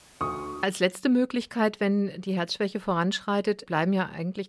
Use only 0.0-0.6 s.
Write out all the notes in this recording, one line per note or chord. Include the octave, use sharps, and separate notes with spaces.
D2 C#6 D#6